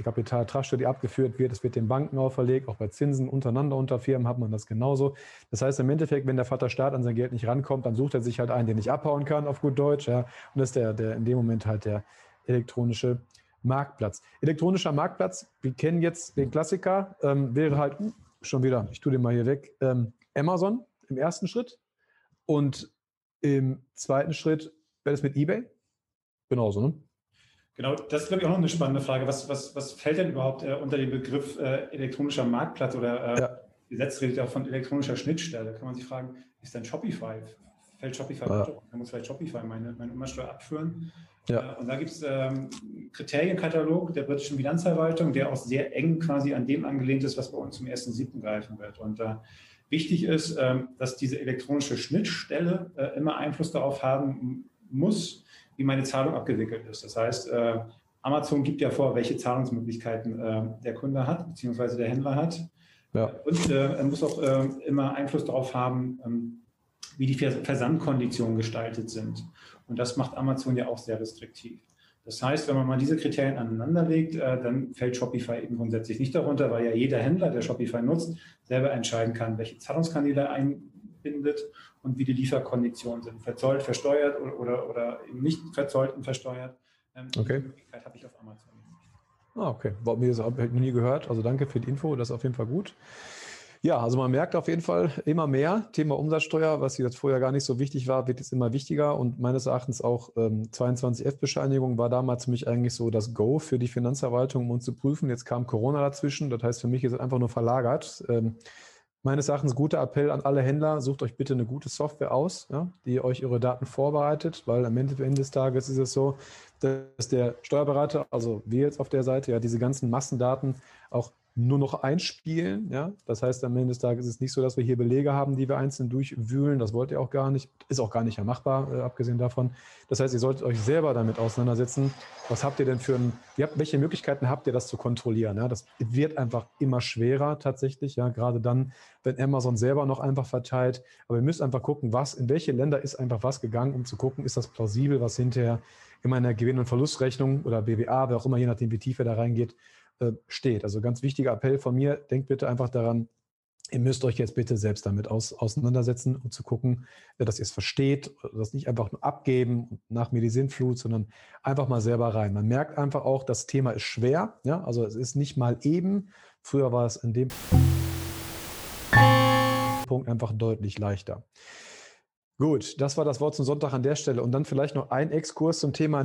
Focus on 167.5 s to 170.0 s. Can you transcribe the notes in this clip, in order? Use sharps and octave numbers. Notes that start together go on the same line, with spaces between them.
F2 C3 E4
A#2 C4 G#5 C#6 A6